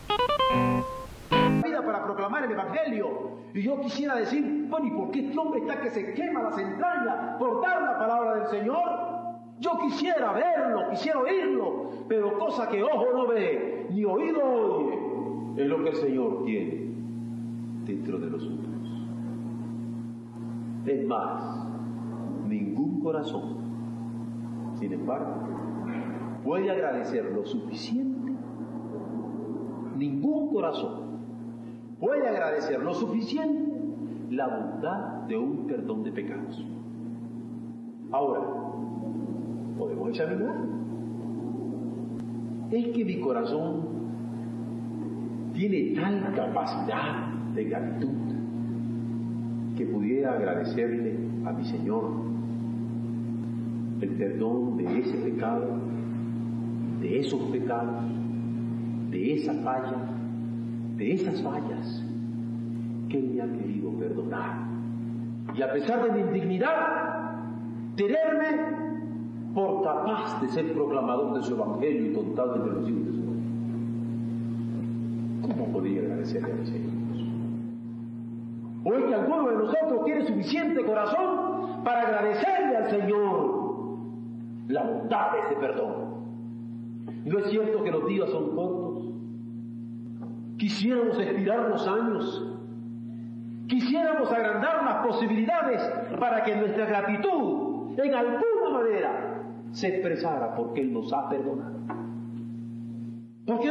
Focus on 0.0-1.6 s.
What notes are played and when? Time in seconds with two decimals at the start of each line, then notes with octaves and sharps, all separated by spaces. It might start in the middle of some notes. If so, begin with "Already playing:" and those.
0.10 G#4
0.19 B4
0.29 D5
0.39 C5
0.50 B2 G3 B3
1.31 D#3 G#3 C4 B4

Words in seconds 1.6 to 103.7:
vida para proclamar el Evangelio. Y yo quisiera decir, bueno, ¿y por qué este hombre está que se quema las entrañas por dar la palabra del Señor? Yo quisiera verlo, quisiera oírlo, pero cosa que ojo no ve, ni oído oye, es lo que el Señor tiene dentro de nosotros. Es más, ningún corazón, sin embargo, puede agradecer lo suficiente ningún corazón puede agradecer lo suficiente la bondad de un perdón de pecados. Ahora, podemos examinar. Es que mi corazón tiene tal capacidad de gratitud que pudiera agradecerle a mi Señor el perdón de ese pecado, de esos pecados, de esa falla, de esas fallas que me ha querido perdonar. Y a pesar de mi indignidad, tenerme por capaz de ser proclamador de su evangelio y contado los hijos de su ¿Cómo podría agradecerle a mi Señor? ¿O es que alguno de nosotros tiene suficiente corazón para agradecerle al Señor la bondad de ese perdón? ¿No es cierto que los días son cortos? Quisiéramos estirar los años, quisiéramos agrandar las posibilidades para que nuestra gratitud en alguna manera se expresara porque Él nos ha perdonado. Porque